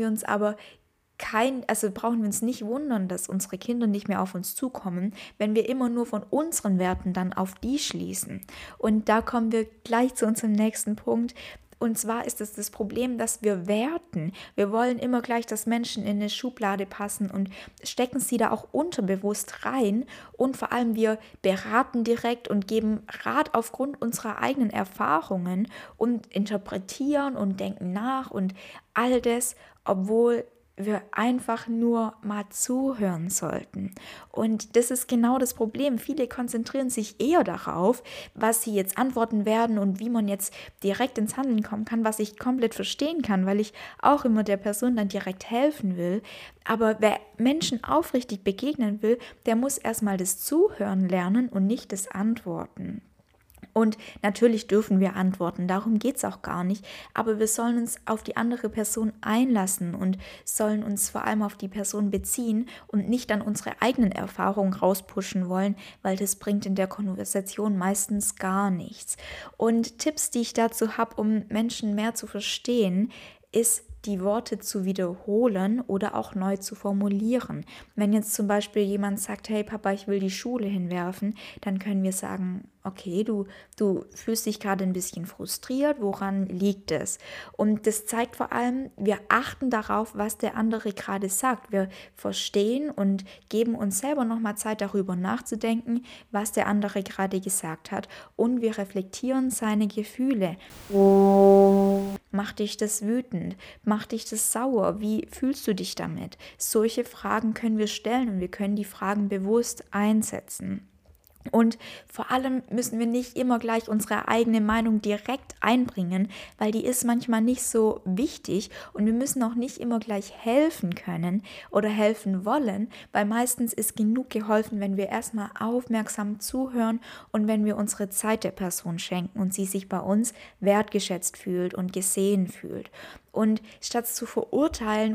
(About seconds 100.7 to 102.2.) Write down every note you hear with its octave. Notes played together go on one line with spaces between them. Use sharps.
G3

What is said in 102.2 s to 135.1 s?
Macht dich das wütend? Macht dich das sauer? Wie fühlst du dich damit? Solche Fragen können wir stellen und wir können die Fragen bewusst einsetzen. Und vor allem müssen wir nicht immer gleich unsere eigene Meinung direkt einbringen, weil die ist manchmal nicht so wichtig und wir müssen auch nicht immer gleich helfen können oder helfen wollen, weil meistens ist genug geholfen, wenn wir erstmal aufmerksam zuhören und wenn wir unsere Zeit der Person schenken und sie sich bei uns wertgeschätzt fühlt und gesehen fühlt. Und statt zu verurteilen